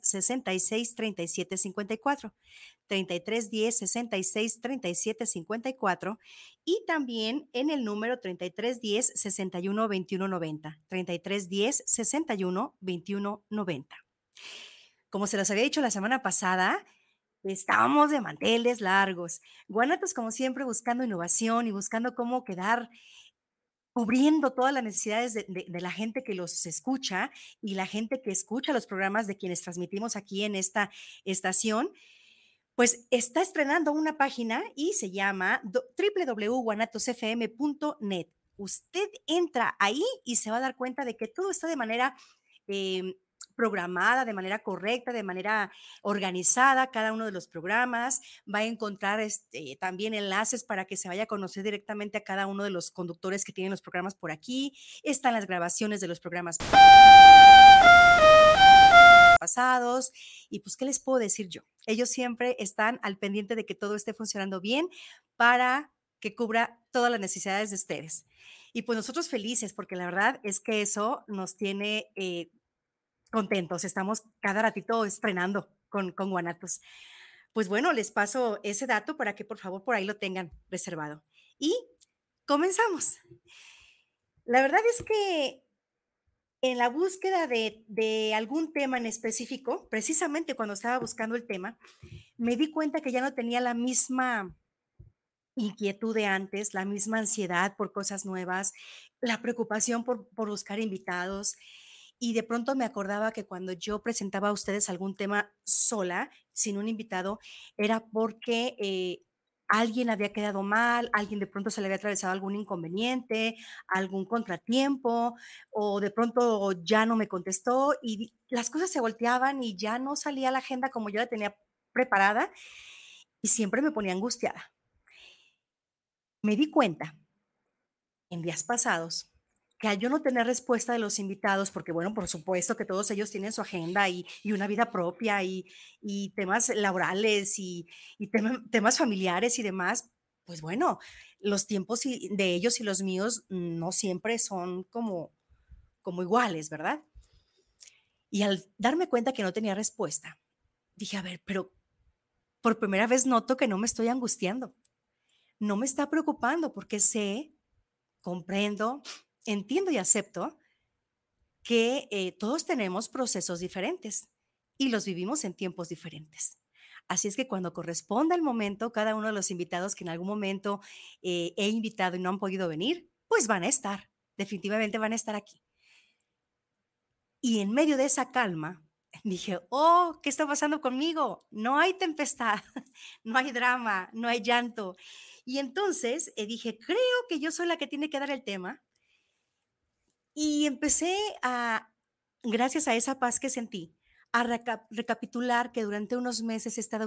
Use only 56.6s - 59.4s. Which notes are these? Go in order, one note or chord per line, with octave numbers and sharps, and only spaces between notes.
G5
F5
D#5
G5
F5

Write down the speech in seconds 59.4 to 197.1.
pasados. Y pues, ¿qué les puedo decir yo? Ellos siempre están al pendiente de que todo esté funcionando bien para que cubra todas las necesidades de ustedes. Y pues nosotros felices, porque la verdad es que eso nos tiene eh, contentos. Estamos cada ratito estrenando con, Guanatos. Pues bueno, les paso ese dato para que por favor por ahí lo tengan reservado. Y comenzamos. La verdad es que en la búsqueda de, de, algún tema en específico, precisamente cuando estaba buscando el tema, me di cuenta que ya no tenía la misma inquietud de antes, la misma ansiedad por cosas nuevas, la preocupación por, por buscar invitados, y de pronto me acordaba que cuando yo presentaba a ustedes algún tema sola, sin un invitado, era porque eh, alguien había quedado mal, alguien de pronto se le había atravesado algún inconveniente, algún contratiempo, o de pronto ya no me contestó y las cosas se volteaban y ya no salía la agenda como yo la tenía preparada y siempre me ponía angustiada. Me di cuenta en días pasados que al yo no tener respuesta de los invitados, porque bueno, por supuesto que todos ellos tienen su agenda y, una vida propia y, temas laborales y, temas familiares y demás, pues bueno, los tiempos de ellos y los míos no siempre son como, como iguales, ¿verdad? Y al darme cuenta que no tenía respuesta, dije, a ver, pero por primera vez noto que no me estoy angustiando, no me está preocupando porque sé, comprendo, entiendo y acepto que eh, todos tenemos procesos diferentes y los vivimos en tiempos diferentes. Así es que cuando corresponda el momento, cada uno de los invitados que en algún momento eh, he invitado y no han podido venir, pues van a estar. definitivamente van a estar aquí. Y en medio de esa calma, dije, oh, ¿qué está pasando conmigo? No hay tempestad, no hay drama, no hay llanto. Y entonces eh, dije, creo que yo soy la que tiene que dar el tema. Y empecé a, gracias a esa paz que sentí, a recapitular que durante unos meses he estado